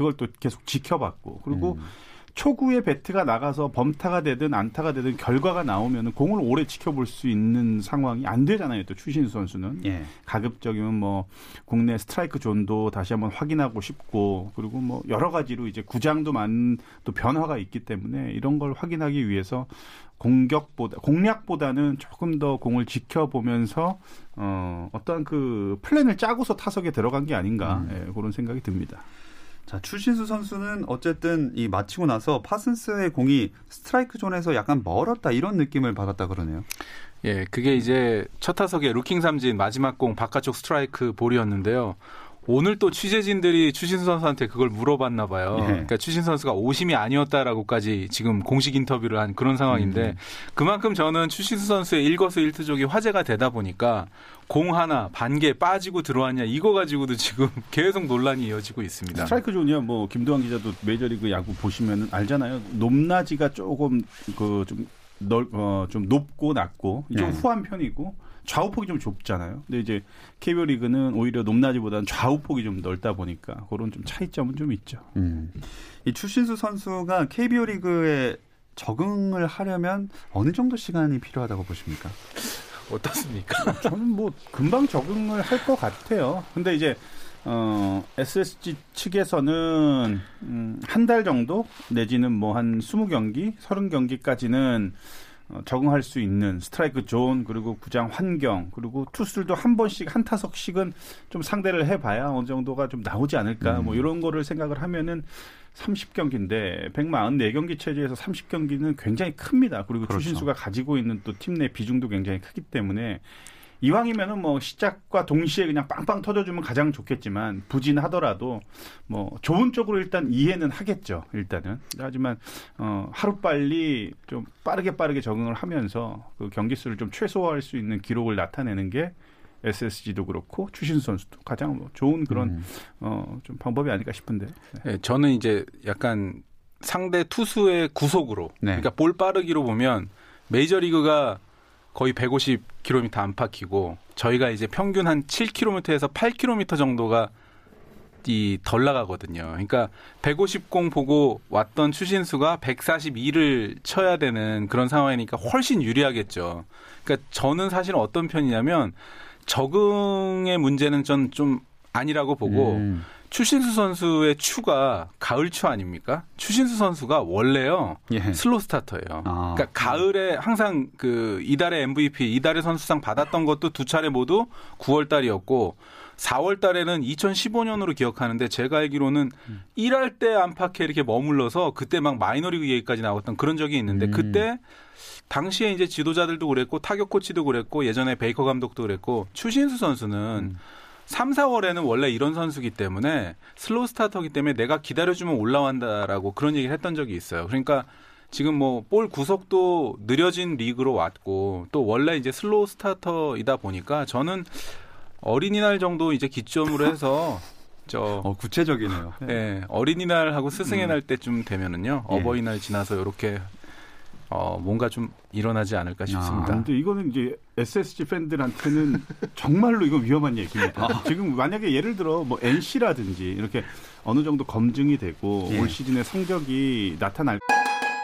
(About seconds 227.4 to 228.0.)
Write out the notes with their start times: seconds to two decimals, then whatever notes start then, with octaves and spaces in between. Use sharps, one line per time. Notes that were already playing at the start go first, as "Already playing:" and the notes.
Already playing: B4
227.49 G#5
227.65 G#5
227.82 G#5